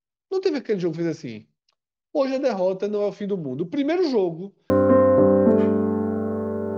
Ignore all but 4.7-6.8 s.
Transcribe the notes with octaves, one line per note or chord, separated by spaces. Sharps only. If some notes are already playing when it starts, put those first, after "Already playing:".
Already playing: G2 C4
C4
G2
A3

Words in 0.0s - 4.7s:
Não teve aquele jogo que fez assim. Hoje a derrota não é o fim do mundo. O primeiro jogo